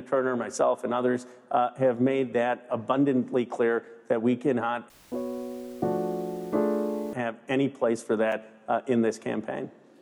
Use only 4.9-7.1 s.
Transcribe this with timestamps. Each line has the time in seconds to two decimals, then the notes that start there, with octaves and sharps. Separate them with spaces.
5.12 B3 F#4 C#5
5.82 F3 A3 D4 F#4
6.53 A3 D4 F4 G#4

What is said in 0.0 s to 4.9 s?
Turner, myself, and others, uh, have made that abundantly clear that we cannot